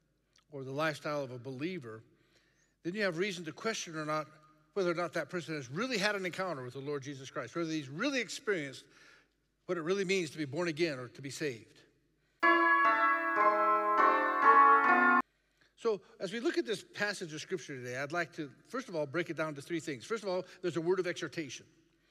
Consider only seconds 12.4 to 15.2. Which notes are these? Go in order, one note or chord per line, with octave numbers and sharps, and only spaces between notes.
E4 C#5
D4 E5
G#3 C6
D4 F#4 C5
C#4 A4 C6
B3 F4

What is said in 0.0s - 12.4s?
or the lifestyle of a believer, then you have reason to question or not whether or not that person has really had an encounter with the Lord Jesus Christ, whether he's really experienced what it really means to be born again or to be saved.